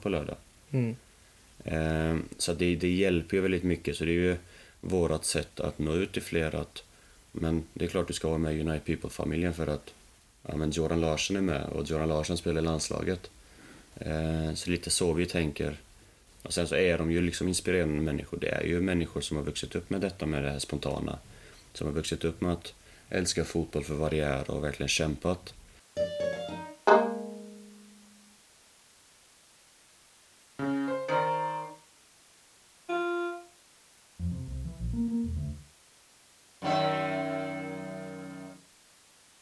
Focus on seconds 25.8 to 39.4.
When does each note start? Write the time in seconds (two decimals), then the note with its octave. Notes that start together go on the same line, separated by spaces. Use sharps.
25.97 D5
26.20 C#5
26.33 F5
26.48 D#4
26.87 G#3 A#3
30.59 C#3
30.88 C5
31.08 D#3 A#4 C5 D5
32.89 F4
34.19 F2
34.32 C3
34.48 C2
34.65 E3
34.80 A#1
34.93 A#3
35.08 A#3
35.24 E1
35.36 D2
36.62 F#2 D#3 E5